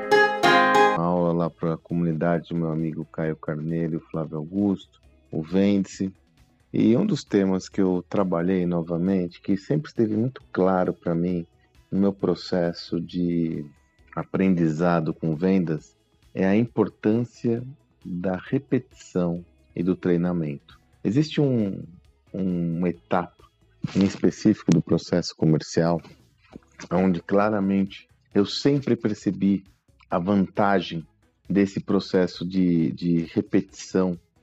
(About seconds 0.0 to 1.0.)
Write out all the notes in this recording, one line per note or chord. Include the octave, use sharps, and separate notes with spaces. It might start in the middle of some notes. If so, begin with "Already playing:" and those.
Already playing: G#3 C4
G#4
D#3 G#3 C4 F4
G#4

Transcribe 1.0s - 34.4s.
aula lá para a comunidade do meu amigo Caio Carneiro e Flávio Augusto, o Vende-se. E um dos temas que eu trabalhei novamente, que sempre esteve muito claro para mim no meu processo de aprendizado com vendas, é a importância da repetição e do treinamento. Existe um, uma etapa em específico do processo comercial onde claramente eu sempre percebi a vantagem desse processo de, de repetição,